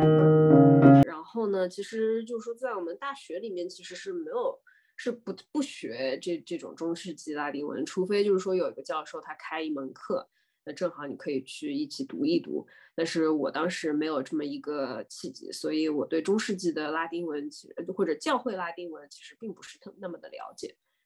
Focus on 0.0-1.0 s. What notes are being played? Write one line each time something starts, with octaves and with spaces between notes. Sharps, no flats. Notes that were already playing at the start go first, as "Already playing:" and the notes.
Already playing: D#3
D#3
C#3
C#3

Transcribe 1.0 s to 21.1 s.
然后呢，其实就是说，在我们大学里面其实是没有，是不不学这这种中世纪拉丁文，除非就是说有一个教授他开一门课。那正好你可以去一起读一读，但是我当时没有这么一个契机，所以我对中世纪的拉丁文其实或者教会拉丁文其实并不是特那么的了解。